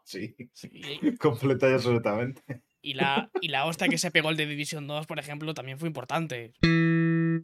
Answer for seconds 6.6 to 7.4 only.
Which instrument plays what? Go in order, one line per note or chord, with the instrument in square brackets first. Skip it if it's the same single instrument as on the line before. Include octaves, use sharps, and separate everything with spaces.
[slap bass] E3